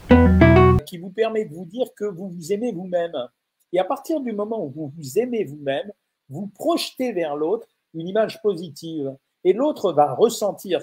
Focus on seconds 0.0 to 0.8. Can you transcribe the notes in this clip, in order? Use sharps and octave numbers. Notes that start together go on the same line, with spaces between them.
E2 B3
F#3
B2 E4
F#4